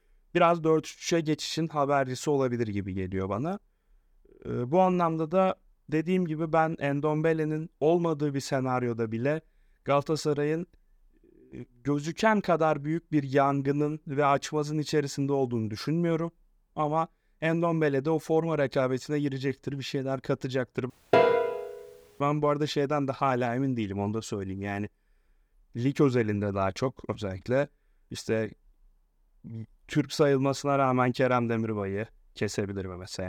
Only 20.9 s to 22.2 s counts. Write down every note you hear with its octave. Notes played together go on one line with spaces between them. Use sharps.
G#4 A#4 B4 E5 F5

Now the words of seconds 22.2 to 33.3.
Ben bu arada şeyden de hala emin değilim, onu da söyleyeyim. Yani lig özelinde daha çok özellikle işte Türk sayılmasına rağmen Kerem Demirbay'ı kesebilir mi mesela?